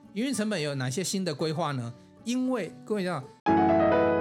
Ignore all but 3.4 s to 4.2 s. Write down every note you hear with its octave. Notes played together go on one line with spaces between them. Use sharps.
F#2 E3 A3 E4 G#5
F#5
E5
D#5
B4